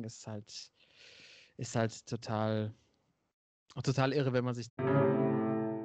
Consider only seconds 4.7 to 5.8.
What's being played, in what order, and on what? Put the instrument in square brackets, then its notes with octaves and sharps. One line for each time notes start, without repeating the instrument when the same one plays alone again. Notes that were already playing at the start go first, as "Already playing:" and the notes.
[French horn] A2 [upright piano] C3
[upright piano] C#3
C3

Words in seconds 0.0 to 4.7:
ist halt, ist halt total, total irre, wenn man sich